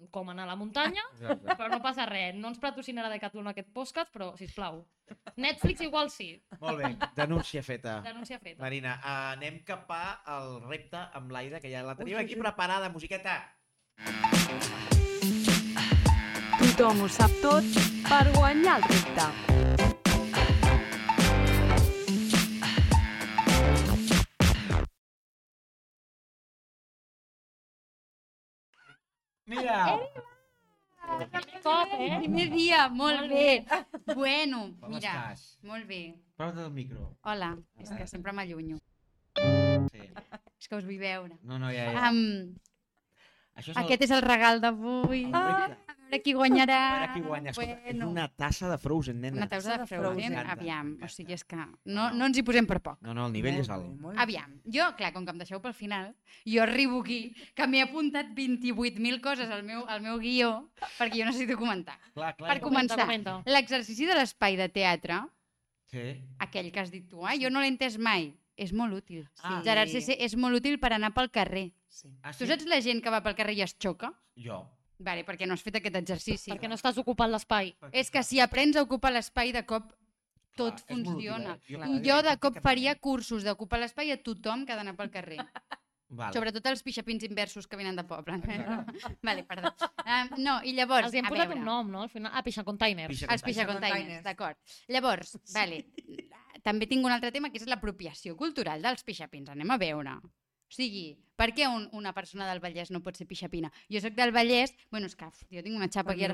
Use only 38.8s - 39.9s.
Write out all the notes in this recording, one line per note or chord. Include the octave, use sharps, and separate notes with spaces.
G2 C#3 D5